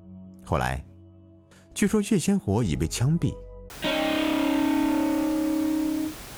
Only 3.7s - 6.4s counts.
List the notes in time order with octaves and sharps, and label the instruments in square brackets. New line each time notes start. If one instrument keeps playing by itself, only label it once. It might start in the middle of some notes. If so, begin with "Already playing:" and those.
[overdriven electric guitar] C#4 D#4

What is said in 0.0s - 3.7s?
后来，据说叶先国已被枪毙，